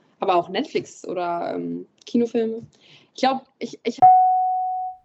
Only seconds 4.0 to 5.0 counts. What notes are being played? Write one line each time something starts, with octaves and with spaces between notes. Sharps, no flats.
F#5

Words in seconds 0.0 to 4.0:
Aber auch Netflix oder ähm, Kinofilme. Ich glaube, ich, ich